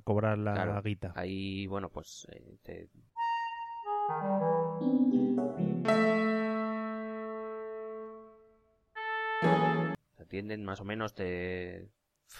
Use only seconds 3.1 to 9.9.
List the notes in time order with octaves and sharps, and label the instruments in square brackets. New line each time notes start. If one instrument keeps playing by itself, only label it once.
[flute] A#5
[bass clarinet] G#4
D#3
G3
E3
[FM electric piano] B3 C4 D4 D#4
C3 G#3 B3 G4
G#4 A#4 C#5 E5 F#5
C#3 F3 G#3 B3
[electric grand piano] A3 E5
[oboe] A4
[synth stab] E3 F#3 C#4 [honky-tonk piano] A#3 G#4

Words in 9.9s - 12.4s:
atienden más o menos, te,